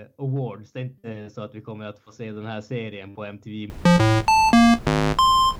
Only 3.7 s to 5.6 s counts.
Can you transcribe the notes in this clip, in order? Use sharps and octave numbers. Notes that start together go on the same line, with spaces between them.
F3
A2
A5
A#3
G#1
C6